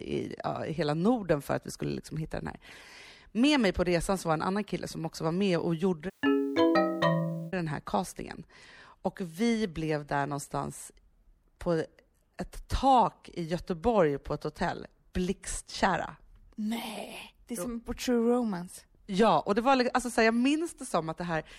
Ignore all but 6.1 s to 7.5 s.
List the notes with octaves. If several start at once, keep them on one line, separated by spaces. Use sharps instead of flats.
C#4 G#4
E4 B4 E5 B5
F#3 D#5 G5
E3 D5 E5 B5 D6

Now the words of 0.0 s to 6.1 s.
i, ja, i hela Norden för att vi skulle liksom hitta den här. Med mig på resan så var en annan kille som också var med och gjorde